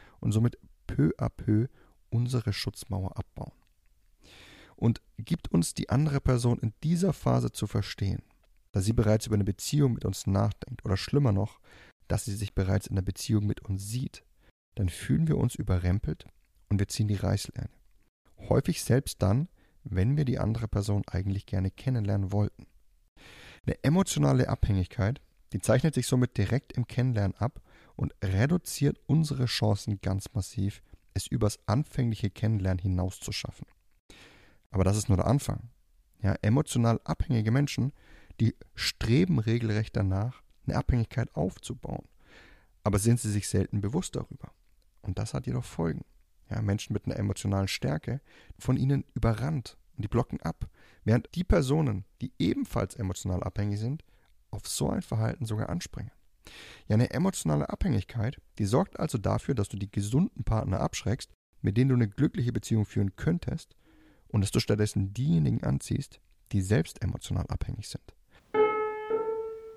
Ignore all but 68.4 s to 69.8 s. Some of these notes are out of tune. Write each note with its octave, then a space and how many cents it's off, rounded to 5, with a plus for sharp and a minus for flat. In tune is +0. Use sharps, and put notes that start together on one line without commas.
A4 -45
A4 +20